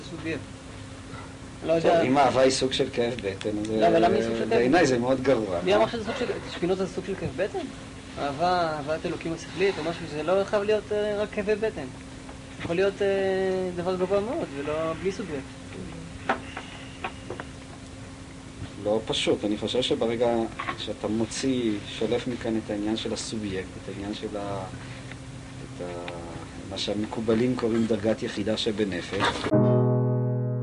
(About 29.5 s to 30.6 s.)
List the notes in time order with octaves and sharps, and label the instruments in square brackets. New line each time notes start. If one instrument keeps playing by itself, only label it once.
[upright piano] B2 G#3 D#4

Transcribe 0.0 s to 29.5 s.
סובייקט. לא יודע. אם אהבה היא סוג של כאב בטן, אז בעיניי זה מאוד גרוע. מי אמר שזה סוג של... שפינות זה סוג של כאב בטן? אהבה, אהבת אלוקים השכלית או משהו, זה לא חייב להיות אה, רק כאבי בטן. יכול להיות דבר גבוה מאוד, ולא בלי סובייקט. לא פשוט. אני חושב שברגע שאתה מוציא, שולף מכאן את העניין של הסובייקט, את העניין של ה... את ה... מה שהמקובלים קוראים דרגת יחידה שבנפש,